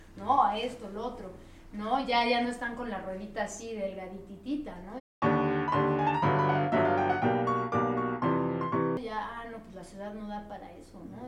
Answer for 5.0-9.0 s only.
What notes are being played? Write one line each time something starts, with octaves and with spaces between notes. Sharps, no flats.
D#2 D3 G3 C#6
B5
D#2 D3 G3 C6
G#5
A5
A#5
G1 G2 D3 F#3 B5
B5
F#5
F5
G1 G2 D3 F#3 E5
F5
G5
F#5
B1 B2 G3 A#3 G5
C#6
B1 B2 G3 A#3 D6
C#6
F2 C3 E3 G3 C6
C6
C3 E3 G3 C#6